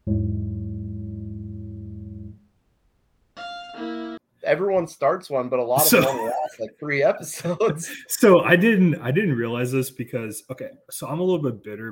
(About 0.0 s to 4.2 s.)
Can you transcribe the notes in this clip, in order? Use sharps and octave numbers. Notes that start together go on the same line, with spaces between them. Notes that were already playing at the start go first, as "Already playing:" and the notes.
E2 G#2 F#3 G#3 E4 C#5
F5
A#3 E4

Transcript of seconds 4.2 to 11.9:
everyone starts one, but a lot of so, them last like three episodes. So I didn't I didn't realize this because okay, so I'm a little bit bitter